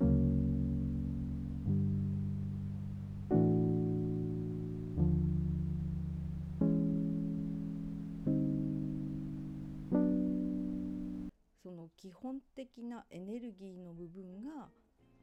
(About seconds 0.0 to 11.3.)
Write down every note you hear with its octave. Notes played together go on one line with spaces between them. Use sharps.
D2 C#3 F#3 A#3 C#4
G2 D3 G3
A2 E3 A3 D4 F#4
D#2 D3 F3
E3 G#3 C#4
D3 G3 C4 D#4
F#3 B3 D4